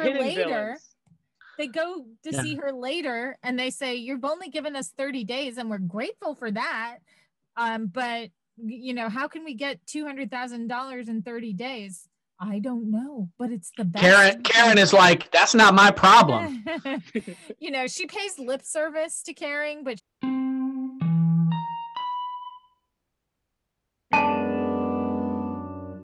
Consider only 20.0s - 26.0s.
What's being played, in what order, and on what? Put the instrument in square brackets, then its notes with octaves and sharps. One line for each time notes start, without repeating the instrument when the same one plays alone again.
[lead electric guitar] C4
E3
A#5
B5
[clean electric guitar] F#2 D4 [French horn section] G#3 [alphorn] B3 [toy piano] A5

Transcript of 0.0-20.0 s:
later. villains. They go to Yeah. see her later, and they say, "You've only given us thirty days, and we're grateful for that." Um, but you know, how can we get two hundred thousand dollars in thirty days? I don't know, but it's the best. Karen Karen is like, that's not my problem. you know, she pays lip service to caring, but